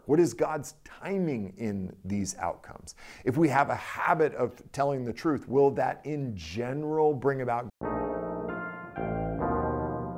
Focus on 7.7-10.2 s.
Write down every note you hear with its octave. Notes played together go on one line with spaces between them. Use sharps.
A#1 A3 D#4
F4 F5
A1 F5 G5
D#2 B2 F3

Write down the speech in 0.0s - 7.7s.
What is God's timing in these outcomes? If we have a habit of telling the truth, will that in general bring about